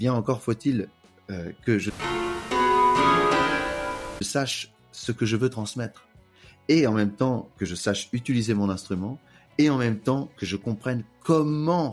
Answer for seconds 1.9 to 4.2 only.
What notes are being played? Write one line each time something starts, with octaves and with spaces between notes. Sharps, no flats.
F#3 A3 F4
B3 F#4 G#4 B4
E3 F3 A3 C#4 D4 G#4
C#4 D4 E4 A#4 C5 G5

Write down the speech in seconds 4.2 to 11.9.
sache ce que je veux transmettre, et en même temps que je sache utiliser mon instrument, et en même temps que je comprenne comment